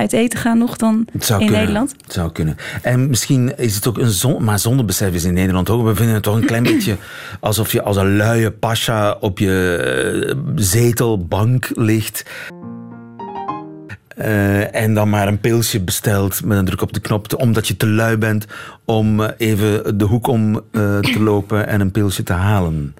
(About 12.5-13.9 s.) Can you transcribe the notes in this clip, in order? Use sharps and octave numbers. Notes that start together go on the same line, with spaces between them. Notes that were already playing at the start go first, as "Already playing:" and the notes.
Already playing: F3
A#2
A#3
G3 A#5
G#5
G5 A#5
D#3 G#5 C6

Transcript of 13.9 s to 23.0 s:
Eh, en dan maar een pilsje bestelt met een druk op de knop. Omdat je te lui bent om eh, even de hoek om eh, te lopen en een pilsje te halen.